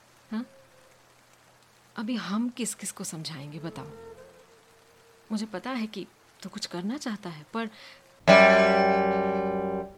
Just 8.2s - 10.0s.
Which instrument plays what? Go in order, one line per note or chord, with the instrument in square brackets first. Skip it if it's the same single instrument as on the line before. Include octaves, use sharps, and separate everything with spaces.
[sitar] F#2 G3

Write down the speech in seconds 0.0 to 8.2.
हाँ अभी हम किस किस को समझाएँगे, बताओ। मुझे पता है कि तो कुछ करना चाहता है, पर